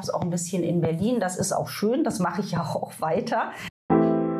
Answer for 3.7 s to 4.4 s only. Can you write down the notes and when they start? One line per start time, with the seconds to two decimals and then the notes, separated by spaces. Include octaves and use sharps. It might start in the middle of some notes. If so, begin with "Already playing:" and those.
3.90 E3 A3 C4 E4 G4